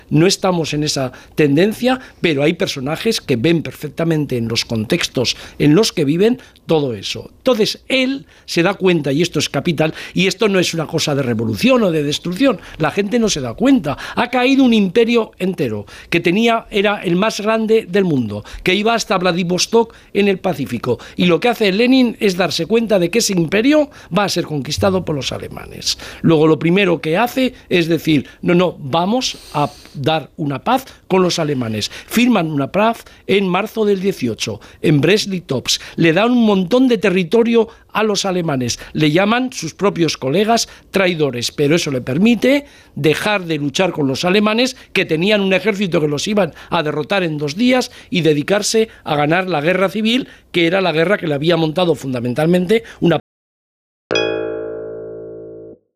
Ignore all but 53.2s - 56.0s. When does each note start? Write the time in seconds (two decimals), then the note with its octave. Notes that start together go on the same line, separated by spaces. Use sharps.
54.11 A1 G#5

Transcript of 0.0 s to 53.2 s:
No estamos en esa tendencia, pero hay personajes que ven perfectamente en los contextos en los que viven todo eso. Entonces, él se da cuenta, y esto es capital, y esto no es una cosa de revolución o de destrucción, la gente no se da cuenta. Ha caído un imperio entero, que tenía, era el más grande del mundo, que iba hasta Vladivostok en el Pacífico. Y lo que hace Lenin es darse cuenta de que ese imperio va a ser conquistado por los alemanes. Luego, lo primero que hace es decir, no, no, vamos a a dar una paz con los alemanes. Firman una paz en marzo del 18 en Brest-Litovsk. Le dan un montón de territorio a los alemanes. Le llaman sus propios colegas traidores, pero eso le permite dejar de luchar con los alemanes que tenían un ejército que los iban a derrotar en dos días y dedicarse a ganar la guerra civil, que era la guerra que le había montado fundamentalmente una